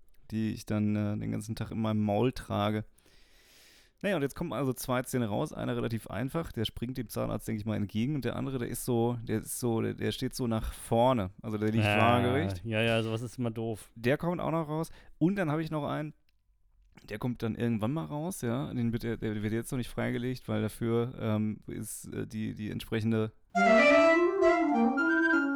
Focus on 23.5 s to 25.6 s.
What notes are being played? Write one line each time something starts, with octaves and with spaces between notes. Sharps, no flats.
G3 F5
A#3 E5
C#4 D5
D4 E5
E4
F4
G4
F4 E5
E4 F5
D4
F5
A#3 G5
C#4
E4 F6
E4 G6
E4 G6
C#4 F6